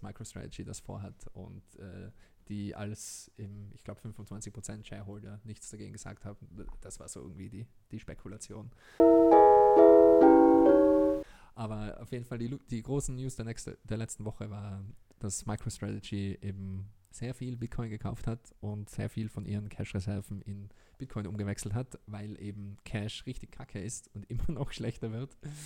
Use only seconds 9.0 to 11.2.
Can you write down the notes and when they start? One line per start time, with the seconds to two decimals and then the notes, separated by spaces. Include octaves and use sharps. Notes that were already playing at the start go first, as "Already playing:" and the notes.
Already playing: E4 A#4 E5
9.31 G#4 B4 D#5 G#5
9.76 E4 G#4 B4 E5
10.21 C#4 E4 G4 B4 G5
10.66 D#4 G4 C#5